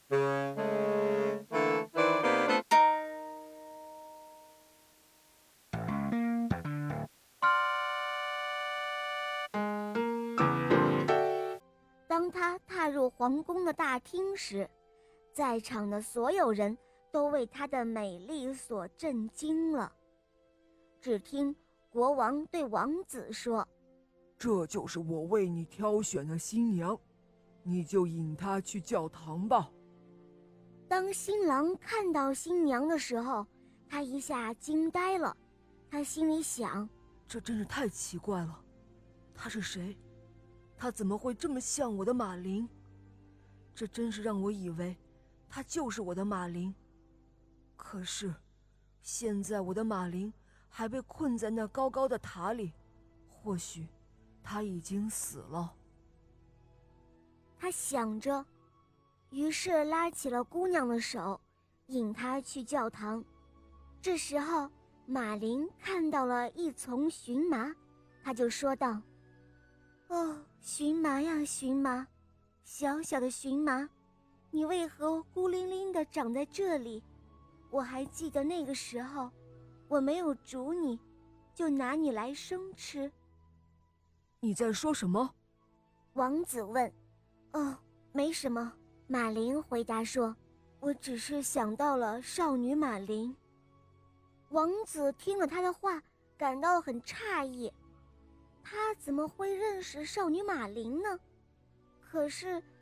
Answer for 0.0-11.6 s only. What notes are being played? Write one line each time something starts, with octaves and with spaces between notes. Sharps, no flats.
C#3
C#3 G#3 A3
D3 E3 A3 A#3 A4
D#3 E3 E4 B4 C5 D5
C3 A#3 B3 D#4 B4 D5
A3 B3 C4 D4 F4 A4
D#4 A#4 A#5
A1
C#2
A#3
E2
D3
D1
D5 F#5 C6 F6
G#3
A#3
E2 C#3 B3 D6 E6
G2 A#2 D3 F3 G3 C4
F#4 A4 D5 E5 G5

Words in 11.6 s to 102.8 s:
当他踏入皇宫的大厅时，在场的所有人都为她的美丽所震惊了。只听国王对王子说：“这就是我为你挑选的新娘，你就引她去教堂吧。”当新郎看到新娘的时候，他一下惊呆了。他心里想：“这真是太奇怪了，她是谁？她怎么会这么像我的马林？这真是让我以为……”她就是我的马林，可是，现在我的马林还被困在那高高的塔里，或许，他已经死了。他想着，于是拉起了姑娘的手，引她去教堂。这时候，马林看到了一丛荨麻，他就说道：“哦，荨麻呀，荨麻，小小的荨麻。”你为何孤零零的长在这里？我还记得那个时候，我没有煮你，就拿你来生吃。你在说什么？王子问。哦，没什么。马林回答说：“我只是想到了少女马林。”王子听了他的话，感到很诧异。他怎么会认识少女马林呢？可是。